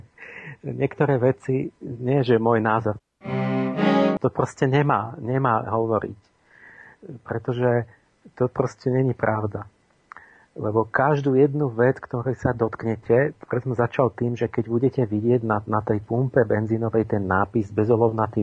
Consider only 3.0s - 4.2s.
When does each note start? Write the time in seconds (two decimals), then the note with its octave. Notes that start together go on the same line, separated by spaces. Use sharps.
3.24 C3 G3
3.77 D#3 F#3 G#3 C#4